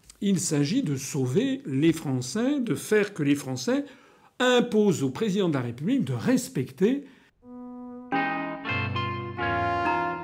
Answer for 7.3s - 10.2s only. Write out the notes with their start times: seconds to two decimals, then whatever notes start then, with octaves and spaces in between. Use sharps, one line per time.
7.46 B3
8.12 E3 G#3 C#4 D#4
8.65 G2 B2 A3 F4 C5
8.95 F4 C6
9.38 E2 G#2 C#4 F4 A#4 C#5
9.85 E3 D#4 A#5